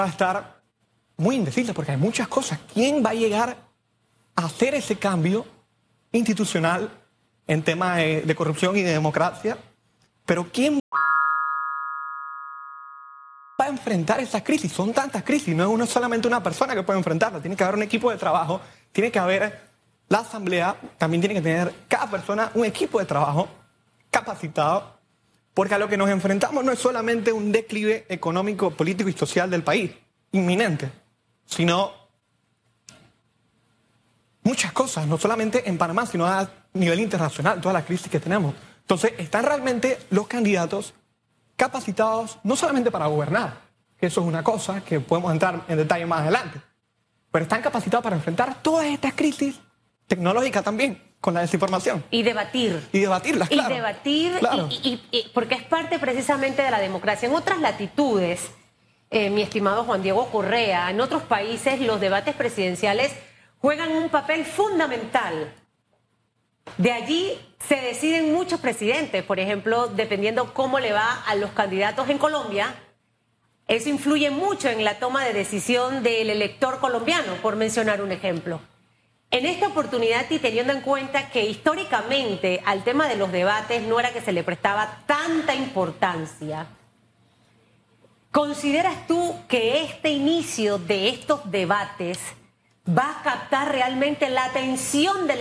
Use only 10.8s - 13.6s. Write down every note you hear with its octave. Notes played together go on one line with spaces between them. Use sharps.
B5 C#6 D#6 F6 G#6